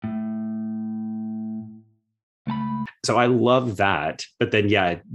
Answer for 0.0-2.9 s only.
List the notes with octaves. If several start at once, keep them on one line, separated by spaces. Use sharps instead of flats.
A2
C#2 A3 A5 B5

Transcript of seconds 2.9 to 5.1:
So I love that. But then yeah,